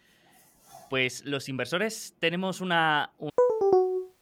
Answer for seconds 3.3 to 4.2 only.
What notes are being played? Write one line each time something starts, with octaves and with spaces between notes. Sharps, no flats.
B4
A4
G4
F#4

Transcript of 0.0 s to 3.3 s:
Pues los inversores tenemos una,